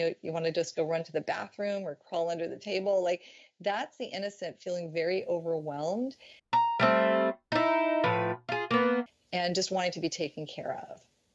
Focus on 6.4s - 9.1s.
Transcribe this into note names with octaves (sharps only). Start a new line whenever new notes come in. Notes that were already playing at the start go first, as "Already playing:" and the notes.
A#5
G3 A3 C4
D#4 E4
A2 F3 B4
F4 G#4
A#3 B3